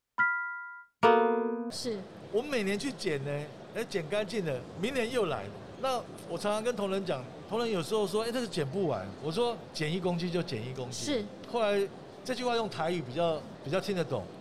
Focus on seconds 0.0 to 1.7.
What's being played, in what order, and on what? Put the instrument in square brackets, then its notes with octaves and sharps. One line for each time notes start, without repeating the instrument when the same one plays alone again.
[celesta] B5 F6 B6
[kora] A#3 B3 [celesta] F#4 A4